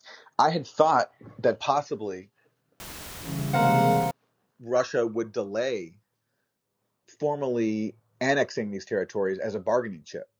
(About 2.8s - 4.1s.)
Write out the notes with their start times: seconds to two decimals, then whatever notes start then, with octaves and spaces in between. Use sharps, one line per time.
3.20 C#3 E3 G3
3.53 C3 G#3 A#3 C5 F5 F#5 A#5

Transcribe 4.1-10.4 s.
Russia would delay formally annexing these territories as a bargaining chip.